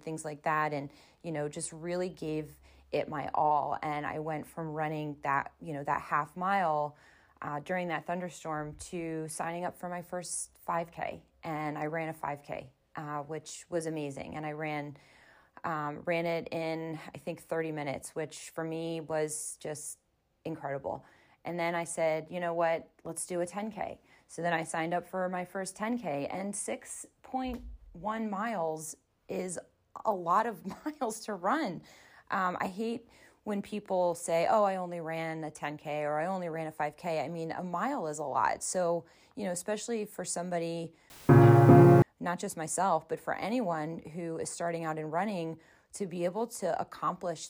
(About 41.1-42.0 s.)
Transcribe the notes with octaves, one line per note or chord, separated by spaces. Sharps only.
A#2 C#3
C#3 F3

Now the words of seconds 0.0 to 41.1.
things like that, and you know, just really gave it my all. And I went from running that, you know, that half mile uh, during that thunderstorm to signing up for my first 5K, and I ran a 5K, uh, which was amazing. And I ran um, ran it in I think 30 minutes, which for me was just incredible. And then I said, you know what, let's do a 10K. So then I signed up for my first 10K, and 6.1 miles is a lot of miles to run. Um, I hate when people say, oh, I only ran a 10K or I only ran a 5K. I mean, a mile is a lot. So, you know, especially for somebody,